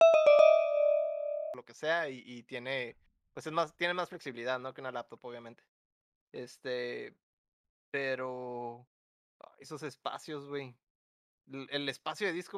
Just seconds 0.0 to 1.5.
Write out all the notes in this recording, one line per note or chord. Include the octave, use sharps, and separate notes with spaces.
E5
D#5
D5
D#5